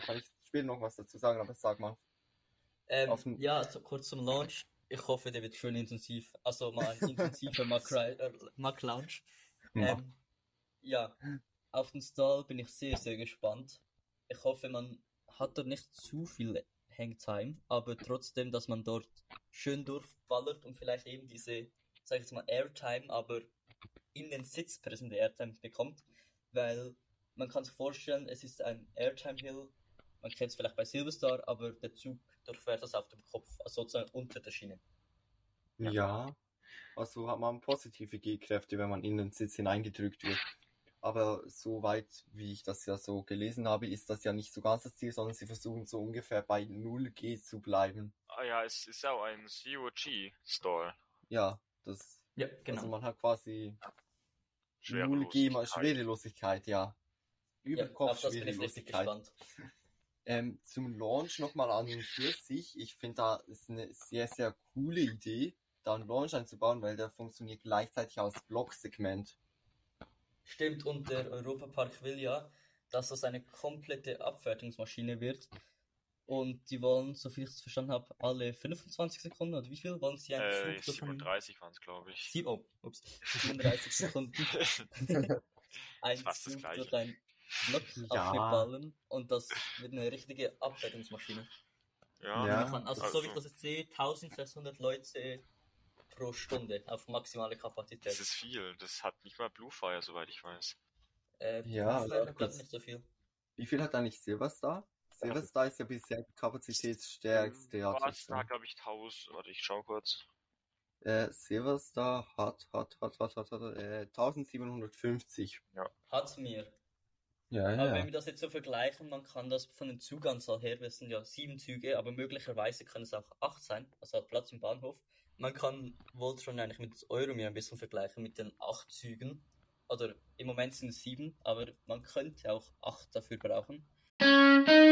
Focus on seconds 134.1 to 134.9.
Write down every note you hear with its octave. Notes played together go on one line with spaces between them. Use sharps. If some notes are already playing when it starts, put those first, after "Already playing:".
C#4
D#4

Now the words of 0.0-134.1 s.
Da kann ich später noch was dazu sagen, aber sag mal. Ähm, ja, so kurz zum Launch. Ich hoffe, der wird schön intensiv. Also mal ein intensiver Mac, äh, Mac Lounge. Ähm, ja, auf den Stall bin ich sehr, sehr gespannt. Ich hoffe, man hat dort nicht zu viel Hangtime, aber trotzdem, dass man dort schön durchballert und vielleicht eben diese, sag ich jetzt mal, Airtime, aber in den Sitz präsente Airtime bekommt, weil man kann sich vorstellen, es ist ein Airtime Hill, man kennt es vielleicht bei Silverstar, aber der Zug durchfährt das auf dem Kopf, also sozusagen unter der Schiene. Ja. Also hat man positive G-Kräfte, wenn man in den Sitz hineingedrückt wird. aber soweit, wie ich das ja so gelesen habe, ist das ja nicht so ganz das Ziel, sondern sie versuchen so ungefähr bei 0G zu bleiben. Ah ja, es ist auch ein Zero-G-Stall. Ja, das, Ja, also genau. man hat quasi 0G mal Schwerelosigkeit. Schwerelosigkeit, ja. Ja, auf das Ähm, zum Launch nochmal an und für sich. Ich finde, da ist eine sehr, sehr coole Idee, da einen Launch einzubauen, weil der funktioniert gleichzeitig als Blocksegment. Stimmt, und der Europapark will ja, dass das eine komplette Abfertigungsmaschine wird. Und die wollen, so viel ich es verstanden habe, alle 25 Sekunden, oder wie viel wollen sie einen Äh, Zug durch einen- 37 waren es, glaube ich. Sieb oh, ups, 37 Sekunden das Zug Gleiche. durch einen Block Ja. und das wird eine richtige Abfertigungsmaschine. Ja, Ja. Kann, also, so wie ich das jetzt sehe, 1600 Leute pro Stunde auf maximale Kapazität. das ist viel. Das hat nicht mal Bluefire, soweit ich weiß. äh, Ja, glaube das- nicht so viel. Wie viel hat eigentlich Silverstar? Silverstar ist ja bisher die kapazitätsstärkste da, glaube ich, 1000. Warte, ich schau kurz. Äh, Silverstar hat, hat, hat, hat, hat, hat, äh, 1750. Hat's mir. Ja, Aber wenn wir das jetzt so vergleichen, man kann das von den Zuganzahl her, wir sind ja sieben Züge, aber möglicherweise können es auch acht sein, also hat Platz im Bahnhof. Man kann Voltron eigentlich mit Euromir ein bisschen vergleichen mit den acht Zügen. Oder im Moment sind es sieben, aber man könnte auch acht dafür brauchen.